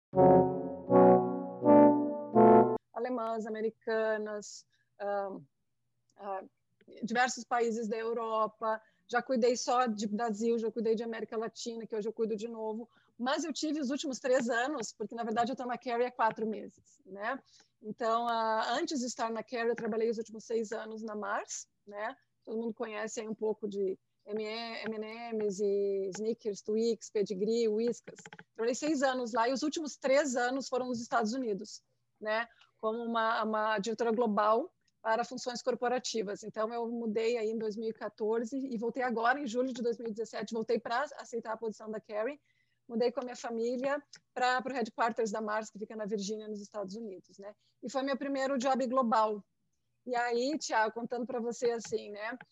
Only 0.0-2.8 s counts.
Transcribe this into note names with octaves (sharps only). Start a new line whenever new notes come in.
F2 C#3 F#3
B2 F#3 C#4 F#4
B2 A3 D4
B2 A3 F4 A4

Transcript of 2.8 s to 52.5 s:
alemãs, americanas, ah, ah, diversos países da Europa, já cuidei só de Brasil, já cuidei de América Latina, que hoje eu cuido de novo, mas eu tive os últimos três anos, porque na verdade eu estou na Carrie há quatro meses, né? Então, uh, antes de estar na Carrie, eu trabalhei os últimos seis anos na Mars, né? Todo mundo conhece aí um pouco de M&M's e Snickers, Twix, Pedigree, Whiskas. Trabalhei seis anos lá e os últimos três anos foram nos Estados Unidos, né? Como uma, uma diretora global para funções corporativas. Então, eu mudei aí em 2014 e voltei agora, em julho de 2017, voltei para aceitar a posição da Carrie, mudei com a minha família para o headquarters da Mars, que fica na Virgínia, nos Estados Unidos, né? E foi meu primeiro job global. E aí, Tiago, contando para você assim, né?